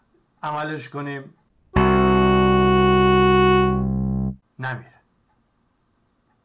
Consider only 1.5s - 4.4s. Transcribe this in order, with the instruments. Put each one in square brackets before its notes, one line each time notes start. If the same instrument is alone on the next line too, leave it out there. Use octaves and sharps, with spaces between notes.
[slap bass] C2 [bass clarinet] F#4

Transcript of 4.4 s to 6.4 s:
نمیره.